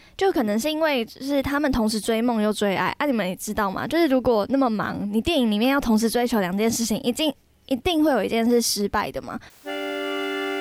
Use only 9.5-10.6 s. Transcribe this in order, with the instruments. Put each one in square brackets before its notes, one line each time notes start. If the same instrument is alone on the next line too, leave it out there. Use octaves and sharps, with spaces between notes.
[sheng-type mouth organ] D4 G4 D5 F5